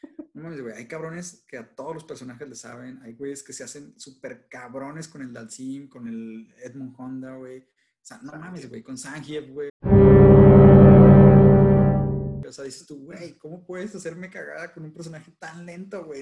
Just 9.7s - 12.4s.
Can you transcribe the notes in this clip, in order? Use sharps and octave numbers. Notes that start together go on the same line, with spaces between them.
F#1 D2 G#2 G3